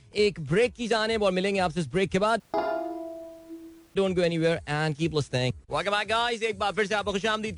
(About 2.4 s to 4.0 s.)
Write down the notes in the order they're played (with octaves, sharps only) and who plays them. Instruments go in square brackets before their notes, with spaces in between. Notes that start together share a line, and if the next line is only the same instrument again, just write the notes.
[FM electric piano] E4 [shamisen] F4 G#4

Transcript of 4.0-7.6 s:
Don't go anywhere and keep listening welcome back guys एक बार फिर से आपको खुशामदीद